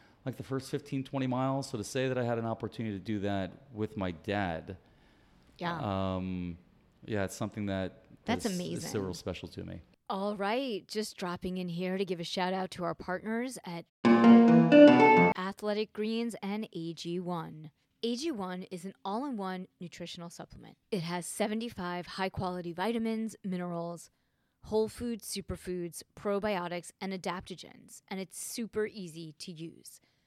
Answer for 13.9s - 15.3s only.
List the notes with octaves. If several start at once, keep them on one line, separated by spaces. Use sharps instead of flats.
A#2
A#3
E3
D4
B2
A4
F2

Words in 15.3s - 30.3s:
Athletic Greens and AG1. AG1 is an all in one nutritional supplement. It has 75 high quality vitamins, minerals, whole food superfoods, probiotics, and adaptogens, and it's super easy to use.